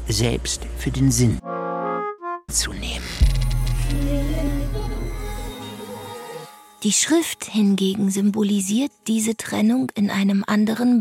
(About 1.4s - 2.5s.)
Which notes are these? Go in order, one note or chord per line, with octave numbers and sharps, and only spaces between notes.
F3 A#3 C#4
G#4
F4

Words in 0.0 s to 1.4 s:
selbst für den Sinn